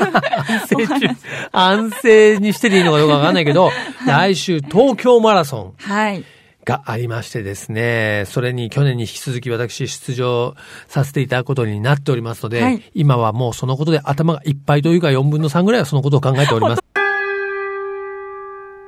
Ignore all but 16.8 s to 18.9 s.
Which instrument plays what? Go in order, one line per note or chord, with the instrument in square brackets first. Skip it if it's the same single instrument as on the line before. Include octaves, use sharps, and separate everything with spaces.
[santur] G4 G#5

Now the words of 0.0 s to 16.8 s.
安静中、安静にしてていいのかどうかわかんないけど、来週東京マラソンはい。がありましてですね、それに去年に引き続き私出場 させていただくことになっておりますので、はい今はもうそのことで頭がいっぱいというか4分の3ぐらいはそのことを考えております。